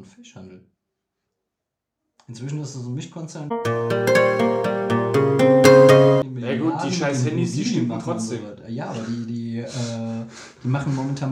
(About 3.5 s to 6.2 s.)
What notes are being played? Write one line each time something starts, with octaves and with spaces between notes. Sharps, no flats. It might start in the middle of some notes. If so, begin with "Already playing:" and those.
Already playing: A#3
A#2
G3
C5
G3 C#5
A#3
G3
A#2
C#3
C4
C#3 C5
C#3 D#5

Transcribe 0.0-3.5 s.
ein Fischhandel. Inzwischen ist es ein Mischkonzern,